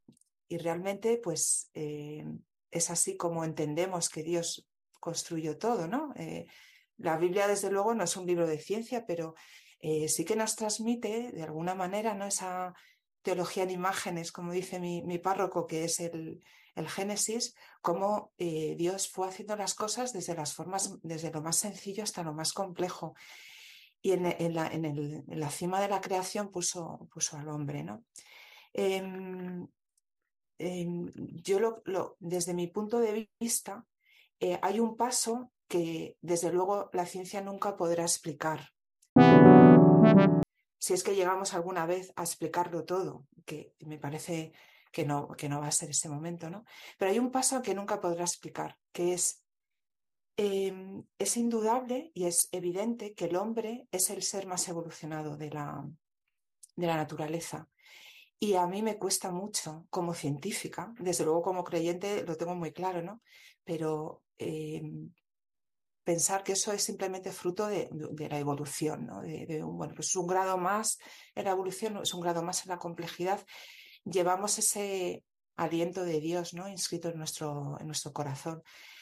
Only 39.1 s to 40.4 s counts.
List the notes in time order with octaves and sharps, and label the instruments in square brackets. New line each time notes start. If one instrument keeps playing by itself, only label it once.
[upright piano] C3 E3 [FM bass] B3
[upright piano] D3 F#3
D3 F#3
C3 E3
[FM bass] A3
G3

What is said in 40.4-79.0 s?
si es que llegamos alguna vez a explicarlo todo, que me parece que no, que no va a ser ese momento, ¿no? Pero hay un paso que nunca podrá explicar, que es, em, es indudable y es evidente que el hombre es el ser más evolucionado de la, de la naturaleza. Y a mí me cuesta mucho como científica, desde luego como creyente lo tengo muy claro, ¿no? Pero em, pensar que eso es simplemente fruto de, la evolución, ¿no? De, bueno, pues un grado más en la evolución, es un grado más en la complejidad. Llevamos ese aliento de Dios, ¿no? Inscrito en nuestro, en nuestro corazón.